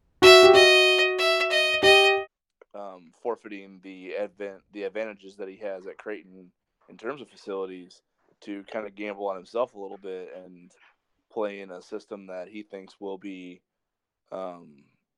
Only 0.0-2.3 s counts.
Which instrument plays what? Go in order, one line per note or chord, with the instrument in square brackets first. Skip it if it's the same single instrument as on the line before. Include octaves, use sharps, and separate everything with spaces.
[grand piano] F#4 [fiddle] E5
[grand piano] G4
[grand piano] F#4 [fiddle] D#5
[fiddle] E5
D#5
[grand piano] G4 [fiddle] D#5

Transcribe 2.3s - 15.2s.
um, forfeiting the advent the advantages that he has at Creighton in terms of facilities to kind of gamble on himself a little bit and play in a system that he thinks will be, um,